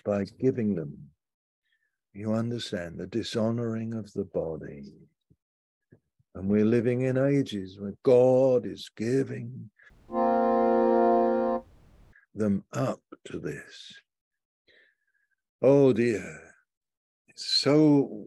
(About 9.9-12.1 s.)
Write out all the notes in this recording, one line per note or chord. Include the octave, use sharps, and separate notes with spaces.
A#3 C4 F4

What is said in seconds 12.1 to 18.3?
them up to this. Oh dear. So